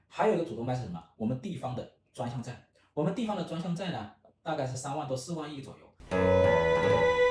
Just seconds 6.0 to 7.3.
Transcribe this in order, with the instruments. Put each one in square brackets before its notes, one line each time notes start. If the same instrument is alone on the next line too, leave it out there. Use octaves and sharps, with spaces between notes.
[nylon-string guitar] F#2 [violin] B4
[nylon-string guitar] E2
E2
F#2
E2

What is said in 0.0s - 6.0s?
还有一个主动脉是什么？我们地方的专项债，我们地方的专项债呢，大概是三万多四万亿左右。